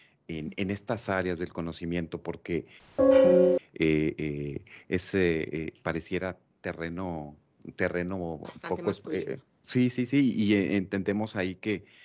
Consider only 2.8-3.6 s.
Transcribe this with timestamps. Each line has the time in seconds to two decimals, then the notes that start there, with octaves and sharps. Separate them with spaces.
2.99 C#4 C5
3.24 F#3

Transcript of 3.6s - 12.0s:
eh, eh, ese eh, pareciera terreno, terreno poco, sí, sí, sí, y entendemos ahí que,